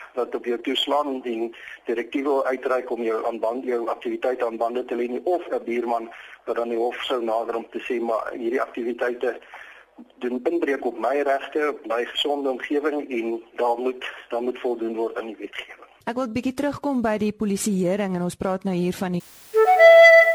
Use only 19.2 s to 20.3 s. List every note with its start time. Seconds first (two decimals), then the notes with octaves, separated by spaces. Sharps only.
19.54 A4
19.66 F#5
19.78 E5